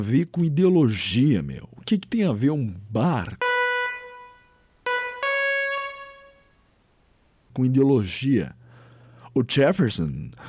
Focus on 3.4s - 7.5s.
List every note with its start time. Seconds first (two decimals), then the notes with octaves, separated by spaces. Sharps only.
3.42 B4
4.86 B4
5.23 C#5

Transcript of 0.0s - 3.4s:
ver com ideologia, meu? O que, que tem a ver um bar